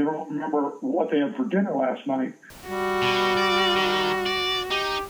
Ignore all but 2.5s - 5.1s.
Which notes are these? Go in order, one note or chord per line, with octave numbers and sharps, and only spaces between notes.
G3 F#4
B2
D5
D#3
D5
D#4 G4